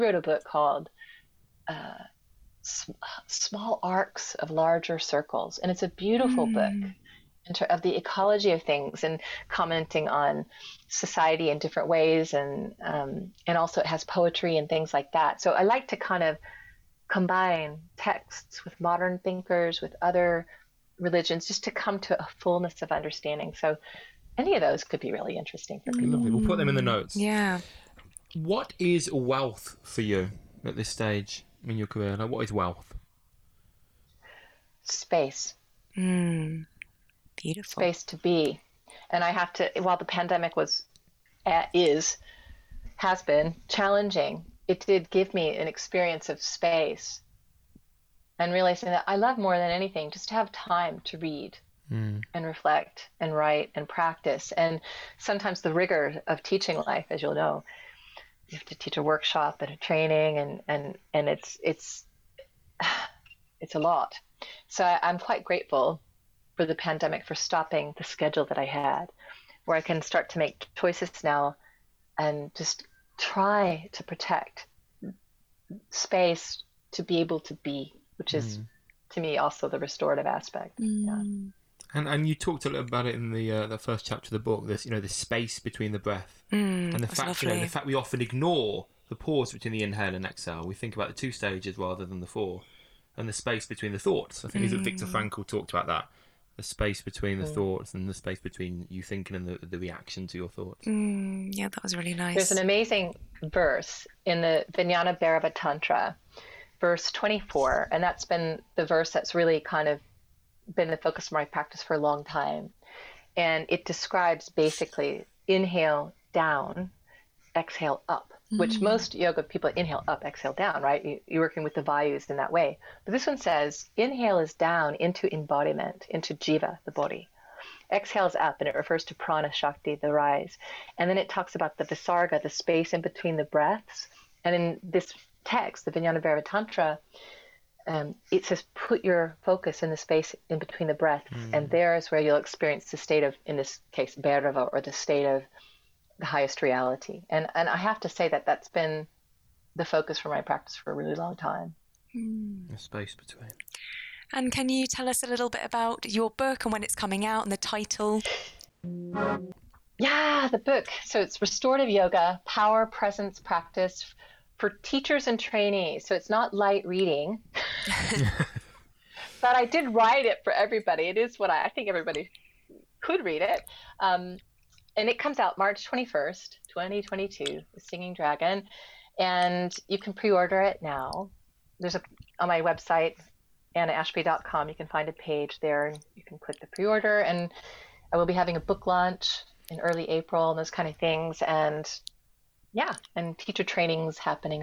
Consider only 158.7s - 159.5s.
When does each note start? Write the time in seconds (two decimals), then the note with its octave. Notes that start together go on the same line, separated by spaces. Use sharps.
158.84 F3
159.14 F2 C#3 F#3 G#3 C#4